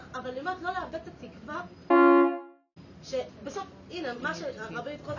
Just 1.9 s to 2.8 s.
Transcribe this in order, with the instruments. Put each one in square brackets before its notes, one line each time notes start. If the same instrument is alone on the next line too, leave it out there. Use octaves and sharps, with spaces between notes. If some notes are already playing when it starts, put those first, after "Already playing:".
Already playing: [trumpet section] C#4 F4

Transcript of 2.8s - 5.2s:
שבסוף, הנה, מה שהרבנית קודם...